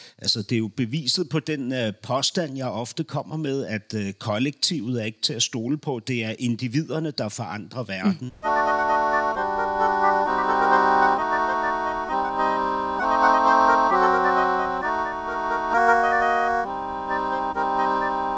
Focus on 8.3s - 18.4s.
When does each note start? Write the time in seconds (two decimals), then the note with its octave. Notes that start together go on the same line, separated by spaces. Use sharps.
8.43 A3 D4 F#4 D#5
8.55 D5
8.66 D#5
8.78 F#5
8.89 D#5
9.13 D5
9.35 G3 D4 F#4 C5
9.57 A#4
9.80 A4
10.03 G4
10.25 G3 C4 D#4 F#4
10.37 G4
10.48 A4
10.61 A#4
10.71 C5
11.01 F#5
11.16 A3 D#4 F#4 D#5
11.32 D5
11.48 C5
11.63 D5
11.85 D#5
12.08 G3 C4 D#4 D#5
12.24 F#5
12.38 D#5
12.99 A3 C4 D#4 F#5
13.10 D#5
13.22 F#5
13.33 D#5
13.45 C5
13.67 A#4
13.90 F#3 C4 F#4 G4
14.01 A4
14.13 A#4
14.24 D5
14.37 D#5
14.58 D#5
14.82 A3 D#4 F#4 D5
15.05 D5
15.28 A#4
15.50 A#4
15.73 A#3 F#4 A#4
15.87 A#4
16.03 D#5
16.12 D5
16.21 D#5
16.63 G3 C4 D#4
17.10 D5
17.32 C5
17.54 G3 C4 D#4 A#4
17.78 D#5
18.01 D5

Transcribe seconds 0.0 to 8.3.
altså, det er jo beviset på den øh, påstand, jeg ofte kommer med, at øh, kollektivet er ikke til at stole på. Det er individerne, der forandrer verden.